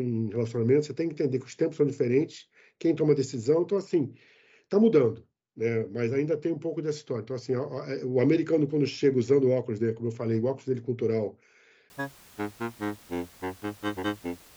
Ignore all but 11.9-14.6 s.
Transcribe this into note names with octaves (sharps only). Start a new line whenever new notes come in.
C#3
G#2
A#2
G#2
F2
F#2
G#2
G#2
F#2
G#2
F2